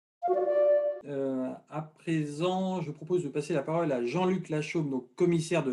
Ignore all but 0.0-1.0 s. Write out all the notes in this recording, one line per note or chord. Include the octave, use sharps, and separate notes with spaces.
F5
F#4
D5
F#4
D5